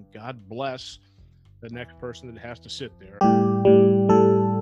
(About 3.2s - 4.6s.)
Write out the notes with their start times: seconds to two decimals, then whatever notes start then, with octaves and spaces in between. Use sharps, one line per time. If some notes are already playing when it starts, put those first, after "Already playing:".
3.21 A2 G3 G4
3.65 A2 G3
4.09 A2 G3 A4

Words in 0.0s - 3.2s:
God bless the next person that has to sit there.